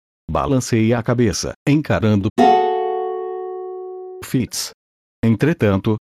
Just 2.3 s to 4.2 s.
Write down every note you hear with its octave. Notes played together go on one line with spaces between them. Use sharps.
F#4 G#4 A4 F5 F#5